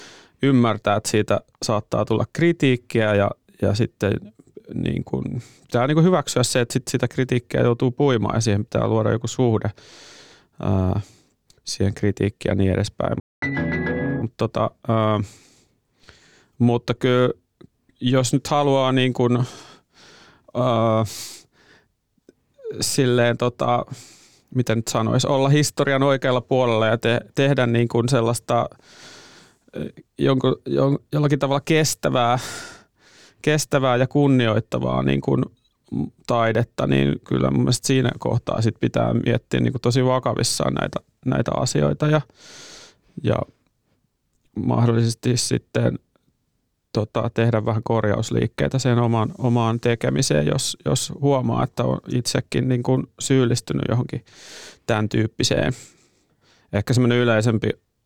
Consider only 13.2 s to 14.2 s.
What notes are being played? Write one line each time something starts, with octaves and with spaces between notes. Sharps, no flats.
C#3 B6
E2 G#6
F#3 B6
B3 G#6
C#3